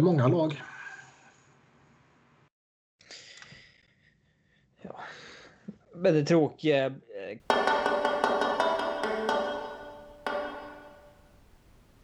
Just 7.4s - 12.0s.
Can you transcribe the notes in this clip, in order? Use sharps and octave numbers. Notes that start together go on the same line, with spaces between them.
D4
D4
D4
D4
D4
D4
E4
D4
A3
D4
D4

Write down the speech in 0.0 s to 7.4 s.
många lag. Ja. Men det tråkiga eh,